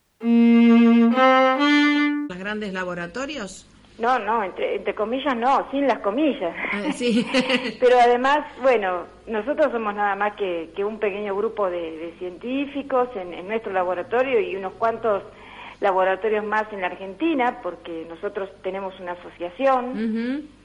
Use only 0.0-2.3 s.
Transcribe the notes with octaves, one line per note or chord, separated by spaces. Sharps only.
A#3
C4
D4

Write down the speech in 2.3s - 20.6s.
los grandes laboratorios? No, no, entre, entre comillas no, sin las comillas. Ah, sí. Pero además, bueno, nosotros somos nada más que, que un pequeño grupo de, científicos en, nuestro laboratorio y unos cuantos laboratorios más en la Argentina, porque nosotros tenemos una asociación,